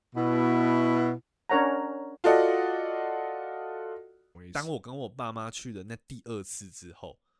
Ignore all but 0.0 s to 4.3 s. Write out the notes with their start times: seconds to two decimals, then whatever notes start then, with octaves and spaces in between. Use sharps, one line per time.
0.16 B2 E4
1.50 C#4 D4 A#4 C#5 F#5 A#5
2.24 F4 F#4 A4 D5 D#5 F#5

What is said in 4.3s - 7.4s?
当我跟我爸妈去的那第二次之后，